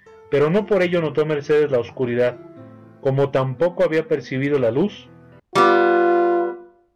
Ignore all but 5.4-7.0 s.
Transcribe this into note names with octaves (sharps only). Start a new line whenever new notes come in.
G3 B3 F4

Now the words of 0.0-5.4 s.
pero no por ello notó Mercedes la oscuridad, como tampoco había percibido la luz,